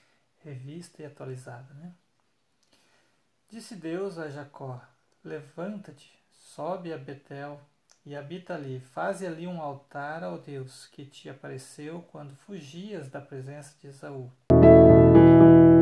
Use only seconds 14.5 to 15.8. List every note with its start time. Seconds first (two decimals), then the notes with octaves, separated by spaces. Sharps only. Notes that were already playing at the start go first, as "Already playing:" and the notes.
Already playing: E2 B2 A3 C#4 E4 E5
14.62 A3 E4 E5
14.89 B2
15.15 E3
15.40 E3